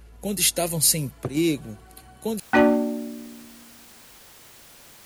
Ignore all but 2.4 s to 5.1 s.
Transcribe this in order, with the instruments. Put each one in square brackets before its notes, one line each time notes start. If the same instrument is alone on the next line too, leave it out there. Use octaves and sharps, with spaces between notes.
[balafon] A#3 D4 F#4 D5 A5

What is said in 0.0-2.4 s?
quando estavam sem emprego, quando